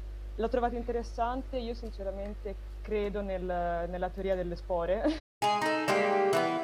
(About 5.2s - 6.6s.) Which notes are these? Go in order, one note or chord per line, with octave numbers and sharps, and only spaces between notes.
G#3 G#4
D#4 A4
G3 G#3 A#3 G4
E3 A#3 B3